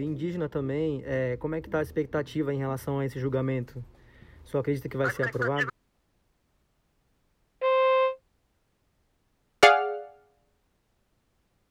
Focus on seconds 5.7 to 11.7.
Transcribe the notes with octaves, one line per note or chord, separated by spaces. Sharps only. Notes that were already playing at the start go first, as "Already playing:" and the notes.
C5
G#4 D5 F5 F#5 F6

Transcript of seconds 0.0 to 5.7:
indígena também, é, como é que está a expectativa em relação a esse julgamento? O senhor acredita que vai ser aprovado?